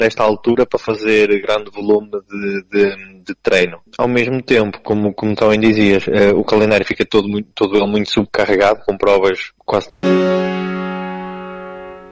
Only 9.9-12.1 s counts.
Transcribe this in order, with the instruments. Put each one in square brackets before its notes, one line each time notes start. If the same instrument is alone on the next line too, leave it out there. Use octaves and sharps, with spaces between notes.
[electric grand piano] F#3 C#4 F#4 G#4 C#5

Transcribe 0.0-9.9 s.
esta altura para fazer grande volume de, de de treino. Ao mesmo tempo, como, como também dizias, uh, o calendário fica todo, muito, todo ele muito subcarregado, com provas quase